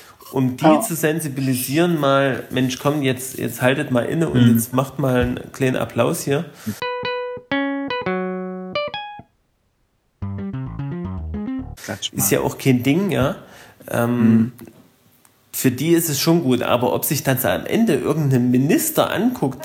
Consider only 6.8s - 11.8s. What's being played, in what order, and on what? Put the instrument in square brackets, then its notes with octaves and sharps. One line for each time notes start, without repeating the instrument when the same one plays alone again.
[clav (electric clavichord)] B4
B4
C#4
B4
F#3
D5
G#5
[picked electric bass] G2
G3
C3
A1
C#3
F3
F#2
D#2
G#3
C4
D1